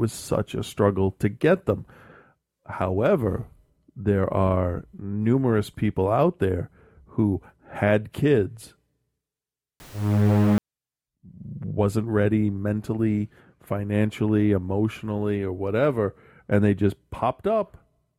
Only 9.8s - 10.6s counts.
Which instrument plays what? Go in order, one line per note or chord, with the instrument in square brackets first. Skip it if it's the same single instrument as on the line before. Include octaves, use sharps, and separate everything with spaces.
[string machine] G#2